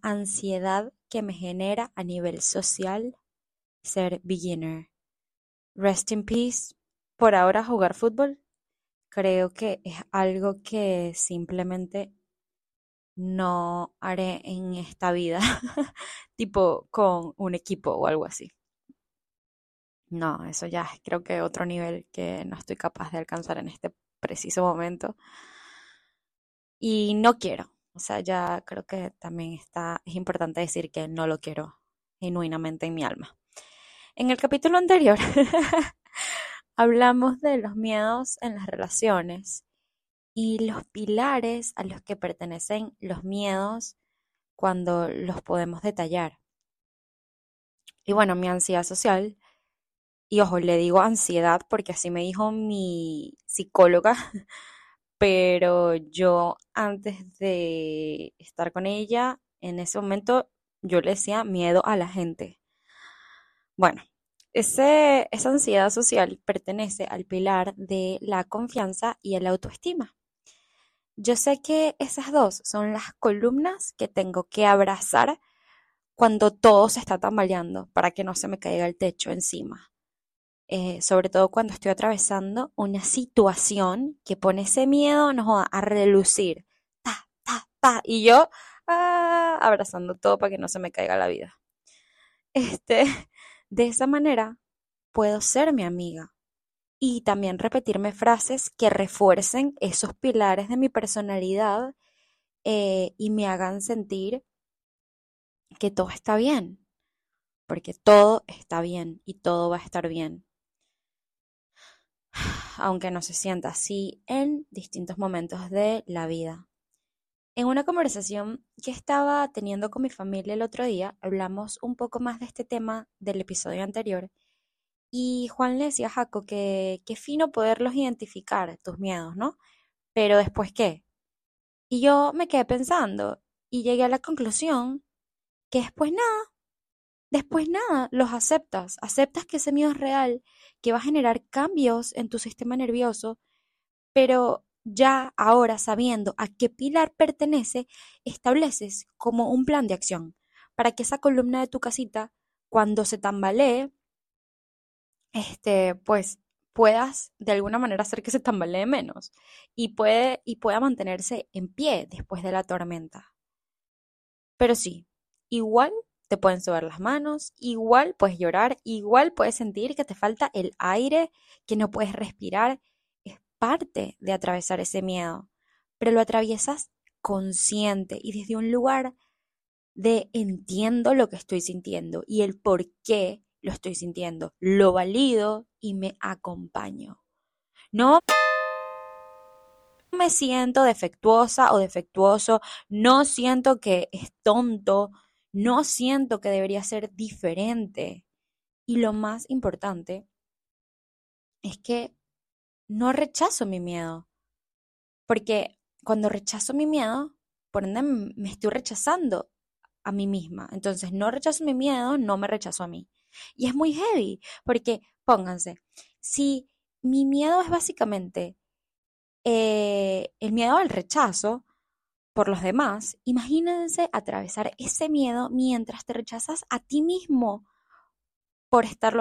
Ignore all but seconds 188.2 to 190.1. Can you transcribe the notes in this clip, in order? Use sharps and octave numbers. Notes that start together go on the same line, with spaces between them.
C5 D#5 A5